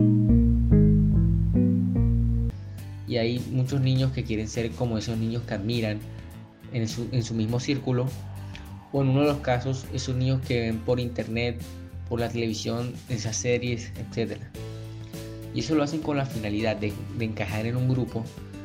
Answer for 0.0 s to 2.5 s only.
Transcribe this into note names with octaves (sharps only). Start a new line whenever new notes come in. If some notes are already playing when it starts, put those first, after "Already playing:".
Already playing: A#2 G#3 D#4
B1 A#2 A#3
G#1 G#2 D#3 G#3
A#1 G#2 E3
G#2 F#3 B3
A#1 A#2 A#3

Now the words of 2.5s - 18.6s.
y hay muchos niños que quieren ser como esos niños que admiran en su, en su mismo círculo o en uno de los casos esos niños que ven por internet, por la televisión, esas series, etc. Y eso lo hacen con la finalidad de, de encajar en un grupo,